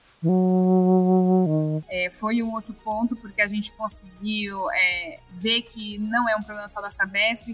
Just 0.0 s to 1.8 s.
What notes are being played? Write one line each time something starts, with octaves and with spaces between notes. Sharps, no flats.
E3
F#3
D#3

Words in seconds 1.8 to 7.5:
é, foi um outro ponto, porque a gente conseguiu é, ver que não é um problema só da Sabesp,